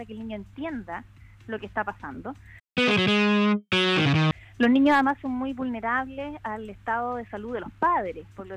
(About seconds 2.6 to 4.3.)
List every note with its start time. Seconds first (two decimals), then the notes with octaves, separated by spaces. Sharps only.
2.78 B3
2.88 G#3
2.98 F#3
3.08 G#3
3.73 F#3
3.96 D#3
4.05 C#3
4.15 D#3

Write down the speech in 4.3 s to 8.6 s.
Los niños además son muy vulnerables al estado de salud de los padres, por lo